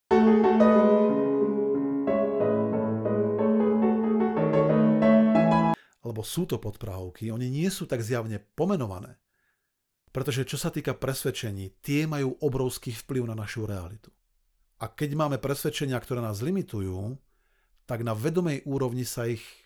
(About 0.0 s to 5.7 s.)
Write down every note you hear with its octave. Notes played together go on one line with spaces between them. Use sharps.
A3 F#4 A4
G#4
A3 F#4 A4
B4 D#5
G#3
C#3
G#3
C#3
G#3 C#5 E5
A2 B4 D#5
A2 A4 C#5
G#3 B4 D#5
A3 A4 C#5
G#4 B4
A3
F#4 A4
A3 G#4
F#4 A4
D#3 A4 C#5
A4 C#5
A3 B4 D#5
A3 C#5 E5
E3 E5 G#5
G#5 B5